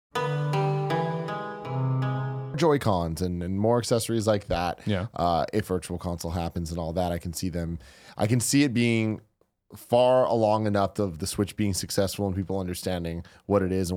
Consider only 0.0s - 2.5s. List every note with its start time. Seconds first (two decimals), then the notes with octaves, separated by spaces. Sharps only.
0.15 D3 B3
0.53 G3
0.90 E3
1.28 G#3
1.65 C3 E3
2.02 G#3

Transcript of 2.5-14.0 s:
Joy Cons and, and more accessories like that. Yeah. Uh, if Virtual Console happens and all that, I can see them. I can see it being far along enough of the Switch being successful and people understanding what it is and